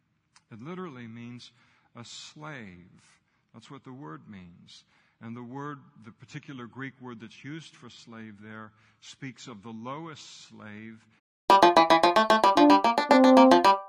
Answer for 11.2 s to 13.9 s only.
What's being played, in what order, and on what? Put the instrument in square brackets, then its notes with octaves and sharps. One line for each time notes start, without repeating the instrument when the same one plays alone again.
[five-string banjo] G3
F3
E3
E3
F3
A3
A3
G3
[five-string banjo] F3 [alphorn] D4
[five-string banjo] G3
A#3
D4
[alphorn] C4 [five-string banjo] D4
[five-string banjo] D4
A#3
F3
G3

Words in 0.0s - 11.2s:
it literally means a slave. That's what the word means. And the word, the particular Greek word that's used for slave there, speaks of the lowest slave